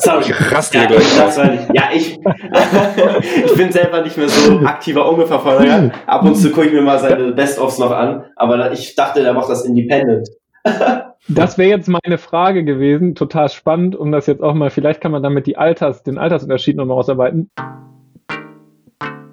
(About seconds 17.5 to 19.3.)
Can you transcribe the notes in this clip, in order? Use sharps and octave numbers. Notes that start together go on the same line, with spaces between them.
C3 D#3 A3
D#3 A3 D4 G4 A#4
D3 A3 C4 F#4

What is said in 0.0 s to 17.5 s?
Sorry. Ich raste ja, gleich aus. Ja, ich, ich bin selber nicht mehr so aktiver Unge-Verfolger. Ab und zu gucke ich mir mal seine Best-ofs noch an, aber ich dachte, der macht das independent. Das wäre jetzt meine Frage gewesen, total spannend, um das jetzt auch mal, vielleicht kann man damit die Alters, den Altersunterschied nochmal ausarbeiten.